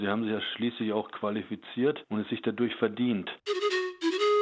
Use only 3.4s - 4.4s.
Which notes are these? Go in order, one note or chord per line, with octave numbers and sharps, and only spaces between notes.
G#4
F#4
G#4
F#4
E4
F#4
G#4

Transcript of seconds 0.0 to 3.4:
Sie haben sich ja schließlich auch qualifiziert und es sich dadurch verdient.